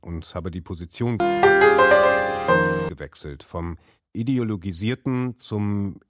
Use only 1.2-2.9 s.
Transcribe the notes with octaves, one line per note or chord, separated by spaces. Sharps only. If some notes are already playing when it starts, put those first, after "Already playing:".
Already playing: D#3 G3 F4
G4
G#4
C5
D5
C5
F2 D#3 A#3 C5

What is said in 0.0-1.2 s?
und habe die Position